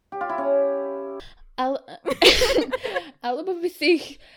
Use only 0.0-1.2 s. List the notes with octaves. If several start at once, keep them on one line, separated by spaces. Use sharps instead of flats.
G4
F4
E4
C#4